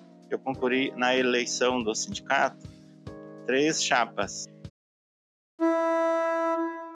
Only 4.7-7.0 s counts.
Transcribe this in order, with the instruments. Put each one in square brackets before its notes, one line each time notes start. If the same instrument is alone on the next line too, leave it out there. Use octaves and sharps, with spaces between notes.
[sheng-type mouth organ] E4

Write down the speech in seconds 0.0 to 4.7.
eu concorri na eleição do sindicato, três chapas